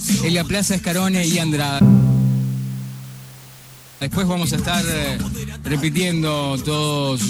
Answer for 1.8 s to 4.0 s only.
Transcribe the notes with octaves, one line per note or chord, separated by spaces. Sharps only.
C3 G3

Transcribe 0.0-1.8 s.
en la Plaza Escarone y Andrada.